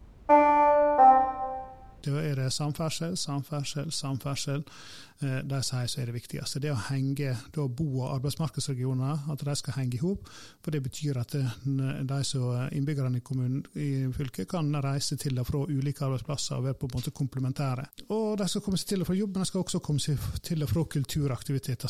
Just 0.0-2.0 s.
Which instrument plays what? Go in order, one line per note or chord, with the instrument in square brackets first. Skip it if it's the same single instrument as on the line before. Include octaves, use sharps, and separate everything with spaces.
[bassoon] D4
C4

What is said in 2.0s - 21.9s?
Da er det samferdsel, samferdsel, samferdsel. Eh, de sier så er det viktigste. Det å henge da bo- og arbeidsmarkedsregioner, at de skal henge i hop. For det betyr at eh, de som innbyggerne i kommunen i fylket kan reise til og fra ulike arbeidsplasser og være på en måte komplementære. Og de skal komme seg til og fra jobb, men de skal også komme seg til og fra kulturaktiviteter.